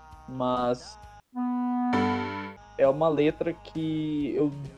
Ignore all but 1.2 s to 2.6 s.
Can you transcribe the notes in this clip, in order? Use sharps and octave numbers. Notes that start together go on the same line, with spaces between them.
B3
G2 A4 B5